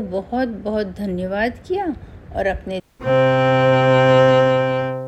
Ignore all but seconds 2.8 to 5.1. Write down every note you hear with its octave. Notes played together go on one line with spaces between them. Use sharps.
C3 C4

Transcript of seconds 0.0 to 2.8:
बहुत बहुत धन्यवाद किया और अपने